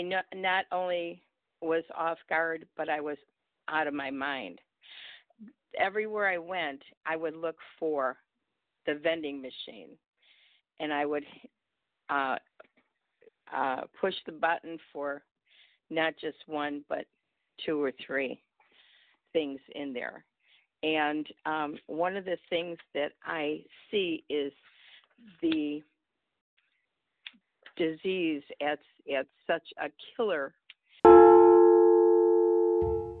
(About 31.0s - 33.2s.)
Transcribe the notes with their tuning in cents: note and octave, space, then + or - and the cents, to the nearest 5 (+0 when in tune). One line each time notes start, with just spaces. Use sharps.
F4 +0 A4 +20 G#5 +0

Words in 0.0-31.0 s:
no, not only was off guard, but I was out of my mind. Everywhere I went, I would look for the vending machine, and I would uh, uh, push the button for not just one, but two or three things in there. And um, one of the things that I see is the disease at at such a killer